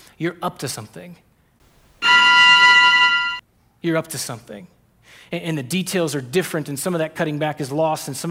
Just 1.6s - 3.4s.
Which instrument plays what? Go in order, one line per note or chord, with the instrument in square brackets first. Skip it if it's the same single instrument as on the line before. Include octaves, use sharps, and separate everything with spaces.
[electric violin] B5 F6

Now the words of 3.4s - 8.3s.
You're up to something and the details are different, and some of that cutting back is lost, and some